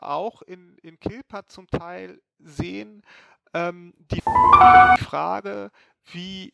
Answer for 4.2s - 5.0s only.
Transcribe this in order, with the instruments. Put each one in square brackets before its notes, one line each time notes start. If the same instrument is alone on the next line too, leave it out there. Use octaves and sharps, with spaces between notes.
[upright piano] A5
B5
C6
D6
[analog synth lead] F#5 [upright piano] E6
[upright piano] F#6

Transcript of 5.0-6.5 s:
Frage, wie,